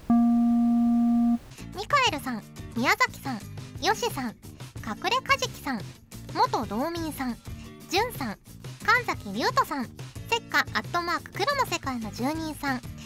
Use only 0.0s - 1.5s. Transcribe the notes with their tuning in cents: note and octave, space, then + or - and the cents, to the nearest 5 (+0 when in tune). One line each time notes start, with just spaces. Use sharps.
A#3 +20